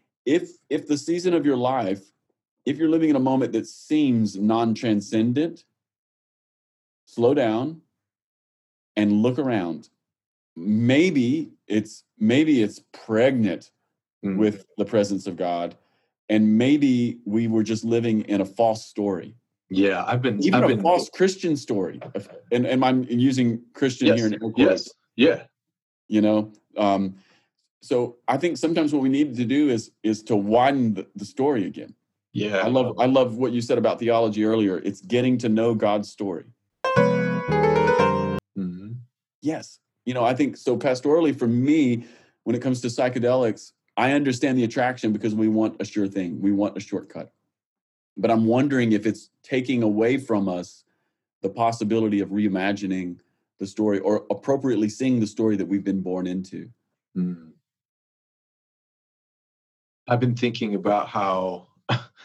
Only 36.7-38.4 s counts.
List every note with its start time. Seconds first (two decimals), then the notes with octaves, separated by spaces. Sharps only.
36.84 C5
36.96 C3 F3 G#3 B3 B4 C#5
37.48 D#2 D#3 G3 G#4
37.63 A4
37.76 A#4
37.87 B4
37.99 F2 D3 G3 A#4 C5